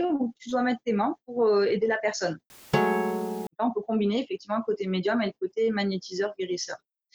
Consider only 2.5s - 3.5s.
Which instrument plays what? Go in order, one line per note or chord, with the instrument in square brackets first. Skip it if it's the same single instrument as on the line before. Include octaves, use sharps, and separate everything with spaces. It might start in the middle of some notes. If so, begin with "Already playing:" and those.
[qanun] F#3 G#3 A3 C#5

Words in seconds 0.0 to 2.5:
ou tu dois mettre tes mains pour euh, aider la personne.